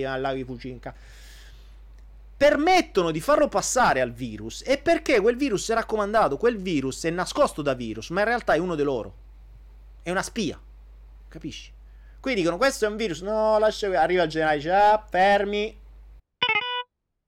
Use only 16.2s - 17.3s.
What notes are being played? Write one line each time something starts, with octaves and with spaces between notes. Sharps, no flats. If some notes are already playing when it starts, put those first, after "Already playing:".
B4
A4
G#4
B4